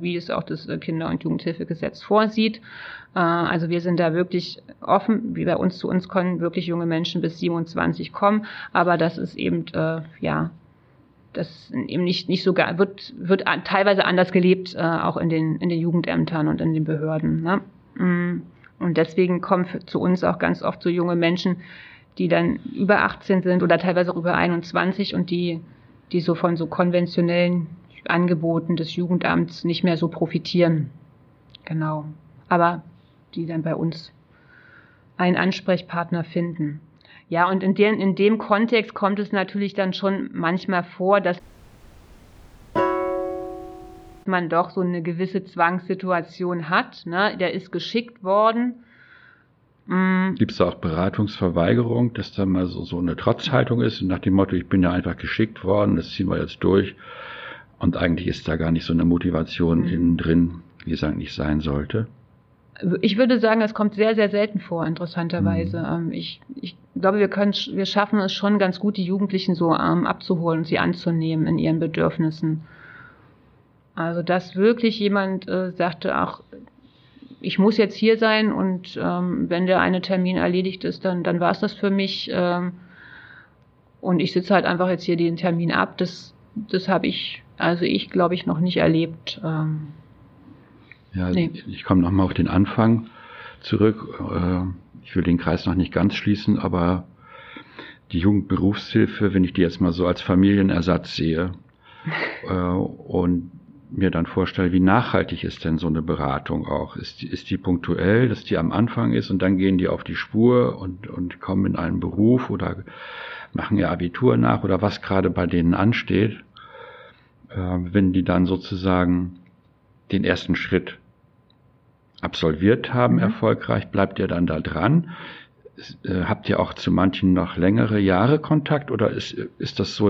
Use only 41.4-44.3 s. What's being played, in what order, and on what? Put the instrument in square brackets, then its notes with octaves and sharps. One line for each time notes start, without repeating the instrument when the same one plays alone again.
[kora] E4 F#4 C#5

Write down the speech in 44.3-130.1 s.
man doch so eine gewisse Zwangssituation hat. Ne? Der ist geschickt worden. Mm, Gibt es da auch Beratungsverweigerung, dass da mal so, so eine Trotzhaltung ist, nach dem Motto, ich bin ja einfach geschickt worden, das ziehen wir jetzt durch. Und eigentlich ist da gar nicht so eine Motivation Mhm. innen drin, wie es eigentlich sein sollte. Ich würde sagen, es kommt sehr, sehr selten vor, interessanterweise. Mhm. Ähm, Ich, ich glaube, wir können, wir schaffen es schon ganz gut, die Jugendlichen so ähm, abzuholen und sie anzunehmen in ihren Bedürfnissen. Also, dass wirklich jemand äh, sagte, ach, ich muss jetzt hier sein und ähm, wenn der eine Termin erledigt ist, dann, dann war es das für mich. Ähm, und ich sitze halt einfach jetzt hier den Termin ab. Das das habe ich, also ich glaube ich noch nicht erlebt. Ähm, ja, nee. ich komme nochmal auf den Anfang zurück. Äh, ich will den Kreis noch nicht ganz schließen, aber die Jugendberufshilfe, wenn ich die jetzt mal so als Familienersatz sehe äh, und mir dann vorstelle, wie nachhaltig ist denn so eine Beratung auch? Ist die, ist die punktuell, dass die am Anfang ist und dann gehen die auf die Spur und, und kommen in einen Beruf oder machen ihr Abitur nach oder was gerade bei denen ansteht? Äh, wenn die dann sozusagen den ersten Schritt absolviert haben, mhm. erfolgreich, bleibt ihr dann da dran? Äh, habt ihr auch zu manchen noch längere Jahre Kontakt oder ist, ist das so,